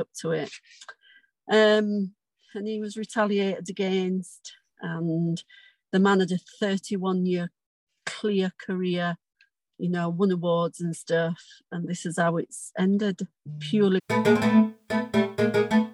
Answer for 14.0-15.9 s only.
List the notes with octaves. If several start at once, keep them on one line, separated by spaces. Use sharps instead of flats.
A3 B3
G#3 A#3
C4
A3 B3
A3 B3
G3 A3
G#3 A#3
G#3 A#3
A3 B3